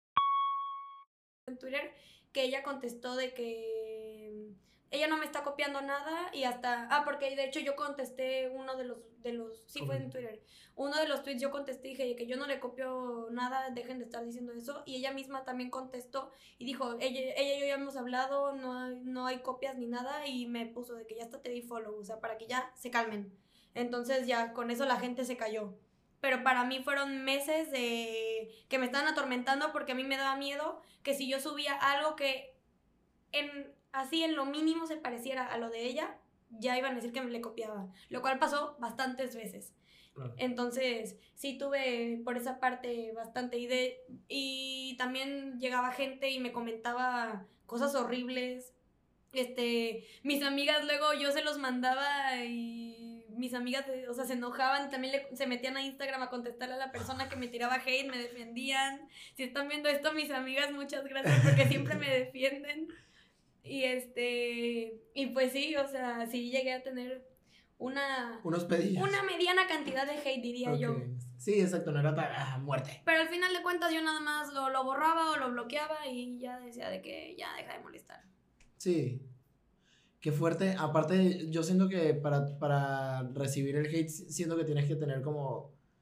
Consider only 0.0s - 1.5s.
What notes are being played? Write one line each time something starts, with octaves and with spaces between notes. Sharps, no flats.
C#6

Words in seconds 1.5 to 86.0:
en Twitter, que ella contestó de que ella no me está copiando nada y hasta, ah, porque de hecho yo contesté uno de los, de los, sí fue en Twitter, uno de los tweets yo contesté y dije que yo no le copio nada, dejen de estar diciendo eso, y ella misma también contestó y dijo, ella, ella y yo ya hemos hablado, no hay, no hay copias ni nada, y me puso de que ya hasta te di follow, o sea, para que ya se calmen. Entonces ya con eso la gente se cayó. Pero para mí fueron meses de que me estaban atormentando porque a mí me daba miedo que si yo subía algo que en así en lo mínimo se pareciera a lo de ella, ya iban a decir que me le copiaba, lo cual pasó bastantes veces. Entonces, sí tuve por esa parte bastante idea y también llegaba gente y me comentaba cosas horribles. Este, mis amigas luego yo se los mandaba y mis amigas, o sea, se enojaban, también se metían a Instagram a contestarle a la persona que me tiraba hate, me defendían. Si están viendo esto, mis amigas, muchas gracias porque siempre me defienden. Y este, y pues sí, o sea, sí llegué a tener una... Unos pedillos. Una mediana cantidad de hate, diría yo. Sí, exacto, no era ah, muerte. Pero al final de cuentas yo nada más lo, lo borraba o lo bloqueaba y ya decía de que ya deja de molestar. Sí. Qué fuerte. Aparte, yo siento que para, para recibir el hate, siento que tienes que tener como